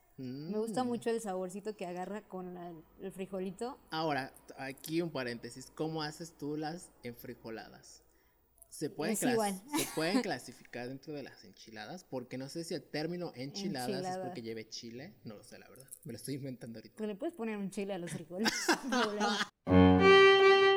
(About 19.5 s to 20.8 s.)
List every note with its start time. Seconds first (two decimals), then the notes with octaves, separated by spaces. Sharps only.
19.68 F#2
20.01 G4
20.42 G4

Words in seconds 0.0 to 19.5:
Me gusta Mm. mucho el saborcito que agarra con la- el frijolito. Ahora, aquí un paréntesis. ¿Cómo haces tú las enfrijoladas? ¿Se pueden, clas-. ¿Se pueden clasificar dentro de las enchiladas? Porque no sé si el término enchiladas es porque lleve chile. No lo sé, la verdad. Me lo estoy inventando ahorita. Pues le puedes poner un chile a los frijoles.